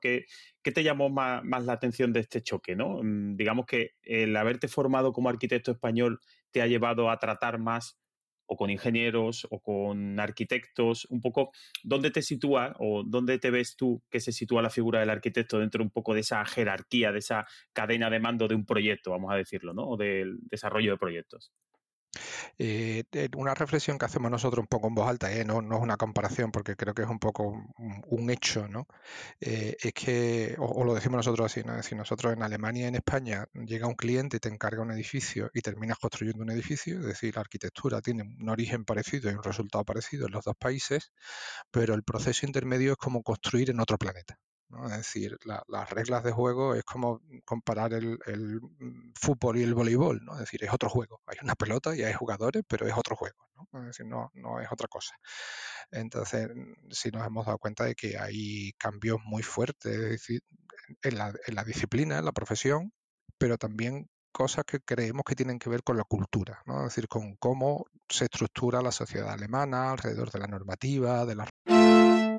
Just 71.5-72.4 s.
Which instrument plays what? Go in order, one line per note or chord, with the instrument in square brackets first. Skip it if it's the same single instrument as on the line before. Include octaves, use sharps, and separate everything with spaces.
[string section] A3 E5 [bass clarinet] F4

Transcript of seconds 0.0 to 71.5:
¿Qué, qué te llamó más, más, la atención de este choque, ¿no? Mm, digamos que el haberte formado como arquitecto español te ha llevado a tratar más o con ingenieros o con arquitectos, un poco dónde te sitúa o dónde te ves tú que se sitúa la figura del arquitecto dentro un poco de esa jerarquía, de esa cadena de mando de un proyecto, vamos a decirlo, ¿no? O del desarrollo de proyectos. Eh, una reflexión que hacemos nosotros un poco en voz alta, ¿eh? no, es una comparación porque creo que es un poco un, hecho, ¿no? Eh, es que, o, lo decimos nosotros así, ¿no? Decir, nosotros en Alemania y en España llega un cliente, te encarga un edificio y terminas construyendo un edificio, es decir, la arquitectura tiene un origen parecido y un resultado parecido en los dos países, pero el proceso intermedio es como construir en otro planeta. Es decir, las reglas de juego es como comparar el, fútbol y el voleibol, ¿no? Es decir, es otro juego. Hay una pelota y hay jugadores, pero es otro juego, ¿no? Es decir, no, no es otra cosa. Entonces, sí nos hemos dado cuenta de que hay cambios muy fuertes en la, en la disciplina, en la profesión, pero también cosas que creemos que tienen que ver con la cultura, ¿no? es decir, con cómo se estructura la sociedad alemana alrededor de la normativa, de las